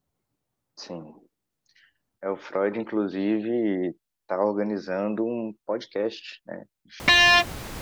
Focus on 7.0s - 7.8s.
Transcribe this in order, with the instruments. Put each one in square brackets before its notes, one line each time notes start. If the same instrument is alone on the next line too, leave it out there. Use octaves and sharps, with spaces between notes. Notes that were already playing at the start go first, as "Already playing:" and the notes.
[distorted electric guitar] F4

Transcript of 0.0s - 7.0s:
Sim. É, o Freud, inclusive, está organizando um podcast, né?